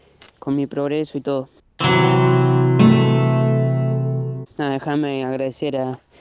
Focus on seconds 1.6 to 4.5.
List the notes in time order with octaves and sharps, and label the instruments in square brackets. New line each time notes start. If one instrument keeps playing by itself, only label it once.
[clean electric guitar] C3 E3 [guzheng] F#3 C4
[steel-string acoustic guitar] A3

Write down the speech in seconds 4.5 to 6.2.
Nada, déjame agradecer a